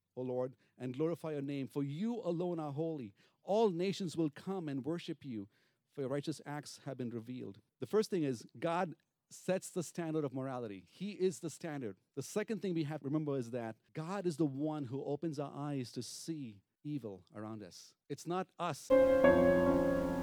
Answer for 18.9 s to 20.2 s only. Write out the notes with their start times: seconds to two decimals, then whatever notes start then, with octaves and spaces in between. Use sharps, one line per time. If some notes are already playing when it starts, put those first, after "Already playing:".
Already playing: C#4 C5
19.24 F2 C#5
19.66 C#4